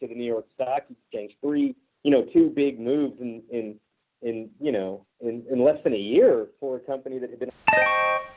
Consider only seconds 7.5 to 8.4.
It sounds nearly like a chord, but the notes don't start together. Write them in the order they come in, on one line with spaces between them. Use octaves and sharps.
A5 D#5 C5 G5 C#6